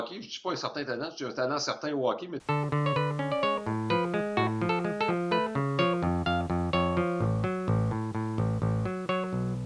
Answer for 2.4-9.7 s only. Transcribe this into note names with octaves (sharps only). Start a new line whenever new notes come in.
D3 A4
D3
C#5
D3 B4
C#4
D5
G#3 C#5
A2
F3 B4
G#3
A2 F#4
F3
A4
G#3
A4
F3
A3 B4
C#3
F3 C#5
F2
F2 F5
F2
F2 C#5
F3
A1
F#3
A1
A2
A2
A1
A1
F#3
F#3 C#5
B1